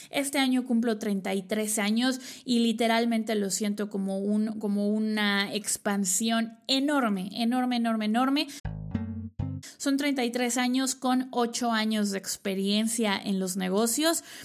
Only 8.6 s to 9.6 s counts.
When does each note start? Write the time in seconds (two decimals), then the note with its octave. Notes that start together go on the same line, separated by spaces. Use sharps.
8.64 G#1
8.94 F#2 A3 A#3
9.39 G2 D3 C4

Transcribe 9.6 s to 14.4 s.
Son 33 años con 8 años de experiencia en los negocios,